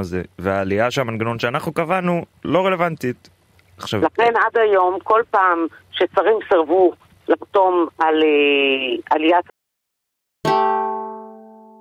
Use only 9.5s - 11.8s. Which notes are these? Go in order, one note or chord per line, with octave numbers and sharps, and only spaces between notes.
A3 G4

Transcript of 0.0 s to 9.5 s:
הזה והעלייה שהמנגנון שאנחנו קבענו לא רלוונטית. עכשיו... לכן עד היום כל פעם ששרים סרבו לחתום על uh, עליית